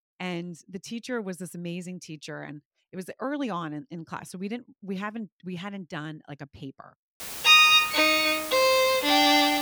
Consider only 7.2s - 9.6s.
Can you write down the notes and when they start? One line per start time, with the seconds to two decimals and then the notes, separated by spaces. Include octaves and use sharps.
7.44 A#5 D#6
7.91 D#4 C#7
8.51 C5
9.04 D4 G5